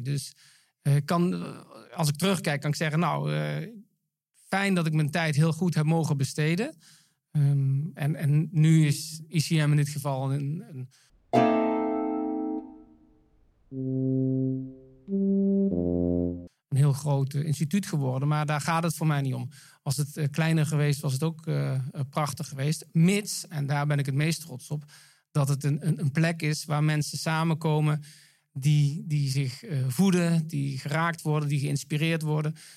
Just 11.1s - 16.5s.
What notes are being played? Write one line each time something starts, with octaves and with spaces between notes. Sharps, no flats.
A#3 C4 D#4 A4 E5 F5
C3
G3
F2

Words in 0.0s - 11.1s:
Dus eh, kan, eh, als ik terugkijk, kan ik zeggen: Nou, eh, fijn dat ik mijn tijd heel goed heb mogen besteden. Ehm, en, en nu is ICM in dit geval een, een,